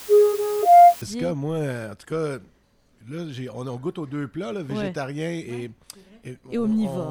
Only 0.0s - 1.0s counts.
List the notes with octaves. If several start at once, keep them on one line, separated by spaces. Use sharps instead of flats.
G#4
G#4
F5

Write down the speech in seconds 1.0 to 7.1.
Jessica, moi, en tout cas, là, j'ai- on, on goûte aux deux plats, là, végétarien et, et, Et omnivore.